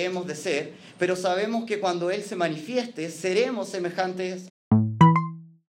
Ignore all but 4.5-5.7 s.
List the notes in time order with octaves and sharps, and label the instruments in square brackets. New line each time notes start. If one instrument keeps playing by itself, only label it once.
[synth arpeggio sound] A2
E3 B5
C6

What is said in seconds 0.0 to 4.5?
hemos de ser, pero sabemos que cuando Él se manifieste, seremos semejantes